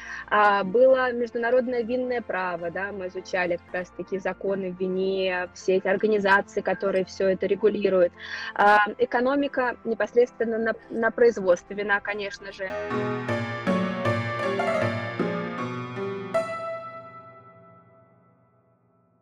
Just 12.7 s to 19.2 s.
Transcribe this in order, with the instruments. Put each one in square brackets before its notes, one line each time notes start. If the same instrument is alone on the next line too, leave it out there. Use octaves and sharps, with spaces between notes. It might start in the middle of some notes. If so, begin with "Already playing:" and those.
Already playing: [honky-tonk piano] E2 D#5
B2 G#3
A#2 D5
F#3 A3 C#5
A#2 D5
D5
G3 C#5
F5
E5
D#5
A#2 D5
F3 G#3
B2
G3
E5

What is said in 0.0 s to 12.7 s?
А, было международное винное право, да, мы изучали как раз такие законы в вине, все эти организации, которые все это регулируют. А, экономика непосредственно на, на производстве вина, конечно же.